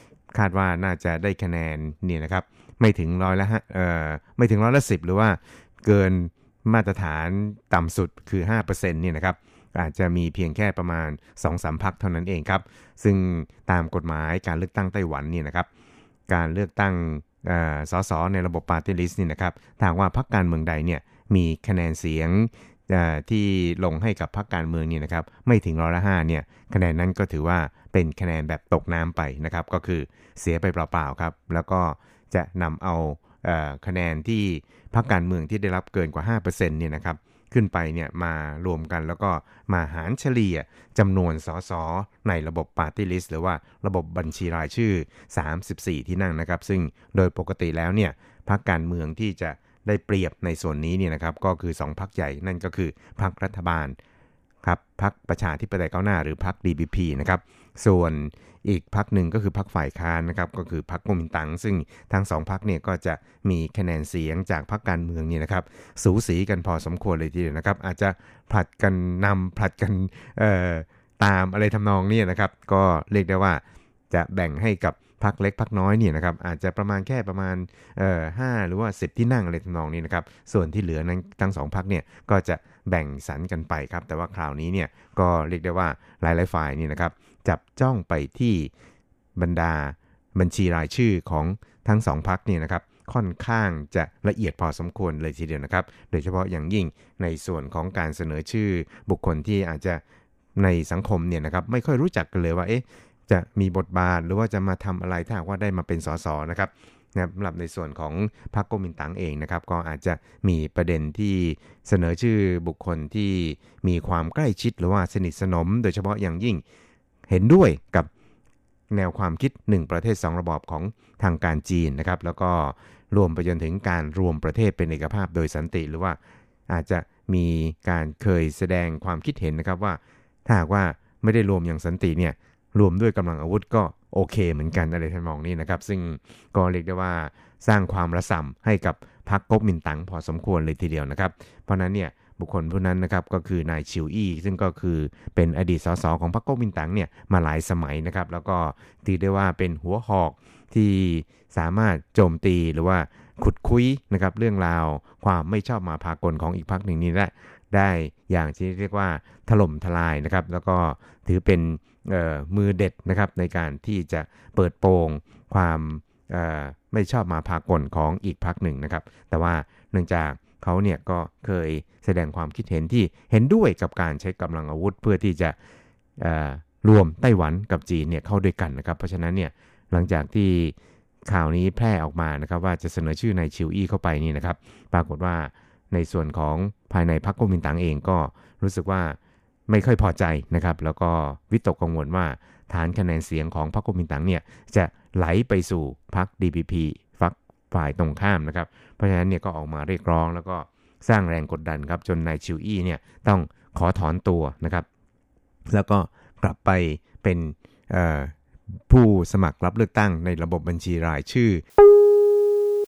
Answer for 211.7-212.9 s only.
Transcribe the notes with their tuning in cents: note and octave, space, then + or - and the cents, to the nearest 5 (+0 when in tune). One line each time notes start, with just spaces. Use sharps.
G#4 -15